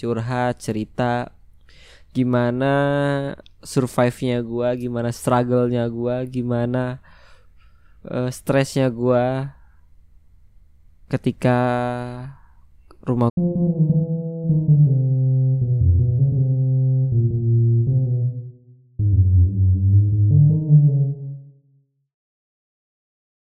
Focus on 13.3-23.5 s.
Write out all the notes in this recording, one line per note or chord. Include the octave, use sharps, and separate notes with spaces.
F3
F3
E3
D#3
E3
D#3
D3
C3
B2
F2
B2
C#3
C#3
C3
A#2
A#2
C3
B2
G#2
F2
F#2
F2
G2
F#2
G2
G#2
G#2
D3
D#3
D3
C#3